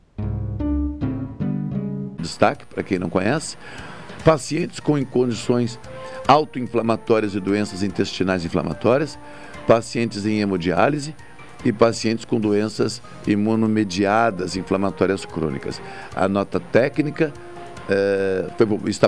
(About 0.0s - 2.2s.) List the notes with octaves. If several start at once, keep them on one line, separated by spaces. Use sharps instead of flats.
C2 G#2
C#2 D4
D1 A2 C#3 C4
D3 G3 G#3 B3
C#3 G3 G#3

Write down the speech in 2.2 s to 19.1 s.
destaque para quem não conhece. Pacientes com condições autoinflamatórias e doenças intestinais inflamatórias, pacientes em hemodiálise e pacientes com doenças imunomediadas inflamatórias crônicas. A nota técnica eh, foi está